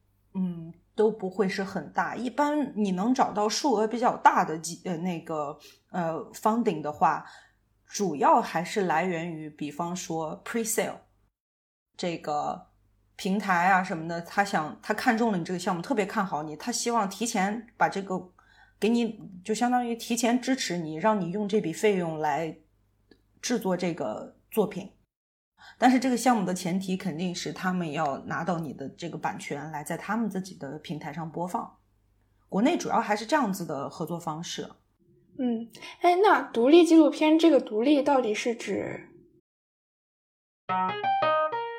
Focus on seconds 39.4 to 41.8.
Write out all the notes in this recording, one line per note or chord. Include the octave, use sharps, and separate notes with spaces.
F#3
G#4
G5
D#4
A#4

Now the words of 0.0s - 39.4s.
嗯。都不会是很大，一般你能找到数额比较大的几呃那个 呃 funding 的话，主要还是来源于，比方说 pre-sale 这个平台啊什么的，他想他看中了你这个项目，特别看好你，他希望提前把这个给你，就相当于提前支持你，让你用这笔费用来制作这个作品。但是这个项目的前提肯定是他们要拿到你的这个版权，来在他们自己的平台上播放。国内主要还是这样子的合作方式。嗯，哎，那独立纪录片这个独立到底是指